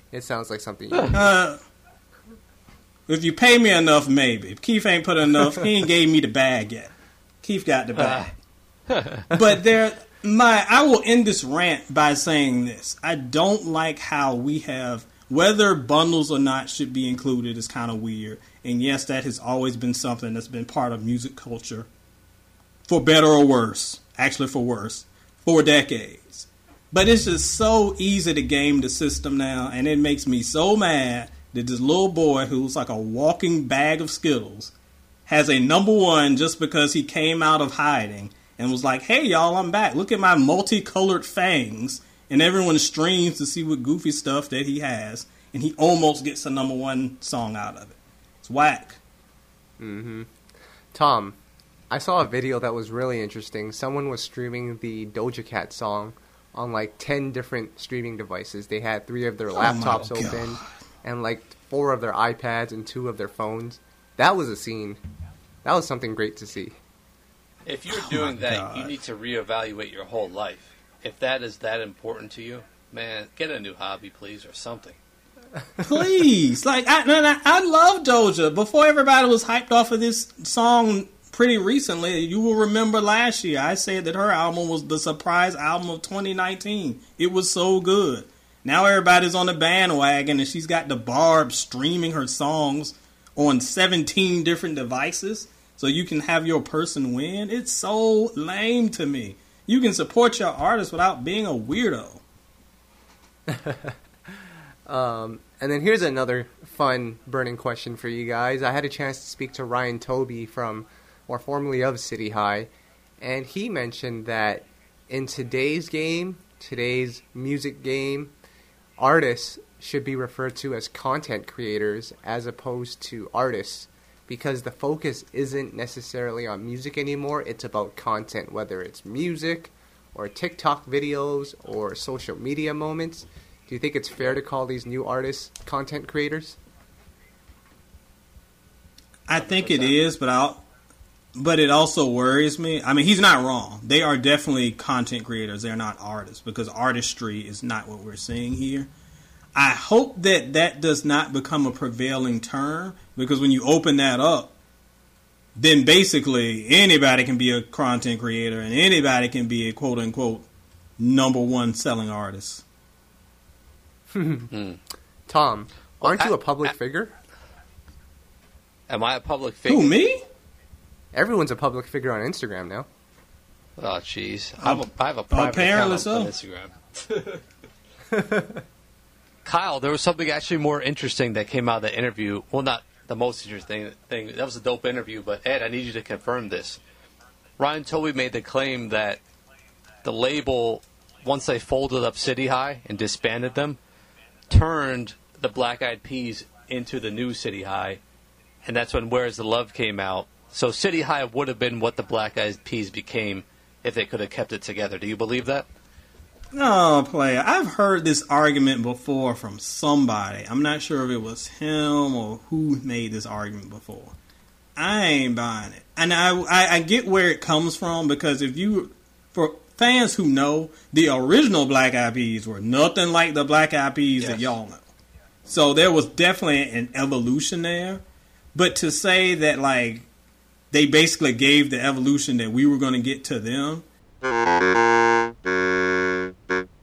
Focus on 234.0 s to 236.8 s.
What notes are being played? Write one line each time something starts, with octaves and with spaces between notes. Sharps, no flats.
C3
A#2
F2
F#2
A#2
F#2
F#2